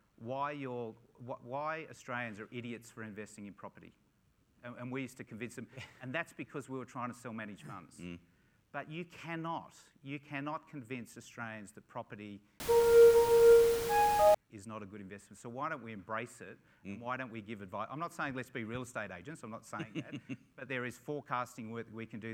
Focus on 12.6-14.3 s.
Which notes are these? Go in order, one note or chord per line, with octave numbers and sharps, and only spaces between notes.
A#4
A#4
G#5
D#5